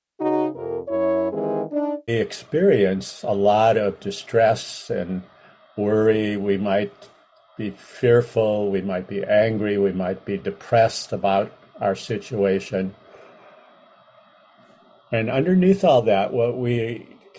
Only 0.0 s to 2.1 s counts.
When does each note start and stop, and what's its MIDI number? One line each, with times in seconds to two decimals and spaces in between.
0.19 0.47 49
0.19 0.47 63
0.19 0.47 66
0.55 0.78 41
0.55 0.78 48
0.55 0.78 70
0.87 1.28 42
0.87 1.28 64
0.87 1.28 73
1.33 1.62 51
1.33 1.62 52
1.33 1.62 56
1.33 1.62 60
1.33 1.62 67
1.33 1.62 68
1.71 1.93 62
1.71 1.93 63